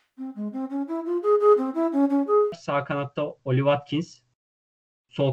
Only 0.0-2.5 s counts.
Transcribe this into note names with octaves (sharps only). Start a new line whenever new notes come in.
C4
G#3
C4
C#4
E4
F4
G#4
G#4
C4
E4
C#4
C#4
G#4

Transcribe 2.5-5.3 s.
Sağ kanatta Oli Watkins. Sol